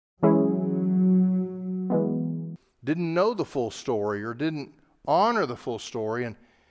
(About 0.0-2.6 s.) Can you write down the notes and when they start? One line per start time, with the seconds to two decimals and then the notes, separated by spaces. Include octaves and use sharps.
0.22 E3 F#3 G#3 C#4 E4 G#4
1.90 E3 G#3 B3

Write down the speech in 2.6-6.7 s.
didn't know the full story or didn't honor the full story. And